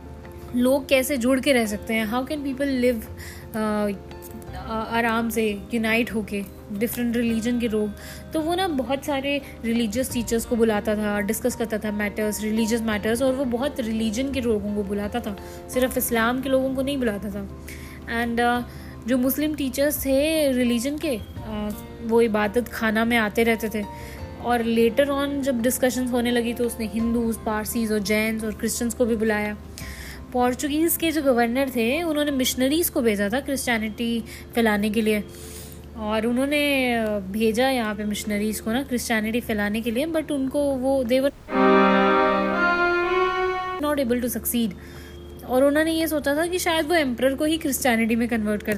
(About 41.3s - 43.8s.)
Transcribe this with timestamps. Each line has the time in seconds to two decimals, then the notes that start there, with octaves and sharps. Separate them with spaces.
41.50 G3 C4 D#4
42.02 D#4
42.54 F4
43.06 F#4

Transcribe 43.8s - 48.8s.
not able to succeed और उन्होंने ये सोचा था कि शायद वो एम्प्रर को ही क्रिश्चियनिटी में कन्वर्ट कर